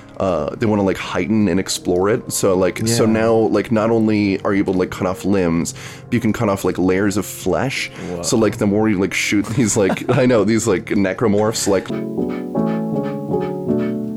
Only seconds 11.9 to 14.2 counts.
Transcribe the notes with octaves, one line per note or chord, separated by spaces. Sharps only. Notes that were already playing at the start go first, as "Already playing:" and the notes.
Already playing: C#3 F#3 A3 E4
F#3 B3 D4 G#4
E3 A3 C#4 F#4
D3 G#3 C#4
D3 F#3 C#4 G#4
B2 F#3 A3 D4